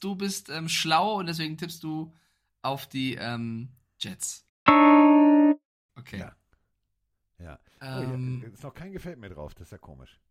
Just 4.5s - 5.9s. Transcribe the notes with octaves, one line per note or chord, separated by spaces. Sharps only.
D4 D#4 C#5 C#6 E6